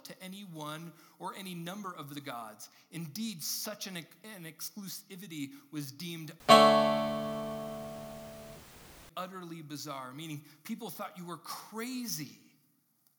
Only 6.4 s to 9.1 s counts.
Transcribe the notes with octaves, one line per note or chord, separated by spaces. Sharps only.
D3 A3 C#5 E5 G#5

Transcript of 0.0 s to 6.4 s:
to any one or any number of the gods. Indeed, such an, an exclusivity was deemed